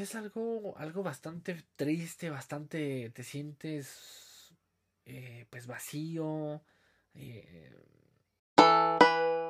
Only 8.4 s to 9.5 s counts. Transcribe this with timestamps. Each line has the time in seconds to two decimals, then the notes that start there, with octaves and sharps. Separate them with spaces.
8.58 E3 A4
9.01 E3 B4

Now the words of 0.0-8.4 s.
es algo, algo bastante triste, bastante te sientes eh, pues vacío. Eh,